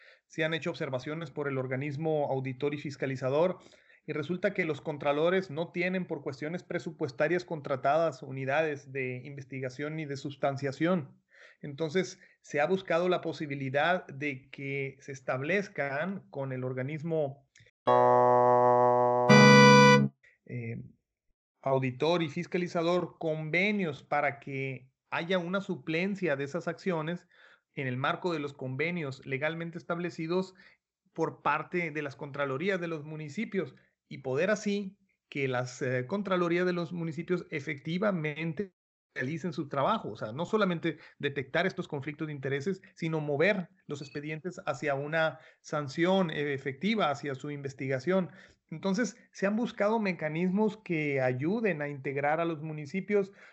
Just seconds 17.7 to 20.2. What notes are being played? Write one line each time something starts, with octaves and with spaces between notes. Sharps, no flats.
B2 C#5
C#3 G#3 A#3 B4 B5 D6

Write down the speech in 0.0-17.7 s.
Se han hecho observaciones por el organismo auditor y fiscalizador y resulta que los contralores no tienen por cuestiones presupuestarias contratadas unidades de investigación ni de sustanciación. Entonces, se ha buscado la posibilidad de que se establezcan con el organismo